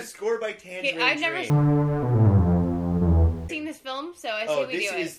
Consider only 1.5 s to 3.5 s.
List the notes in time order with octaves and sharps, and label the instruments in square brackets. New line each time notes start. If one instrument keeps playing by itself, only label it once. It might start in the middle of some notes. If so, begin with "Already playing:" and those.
Already playing: [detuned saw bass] D3
B2
A2
G2
F2
F2
E2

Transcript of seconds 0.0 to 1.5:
a score by Tangerine Okay, I've never Dream.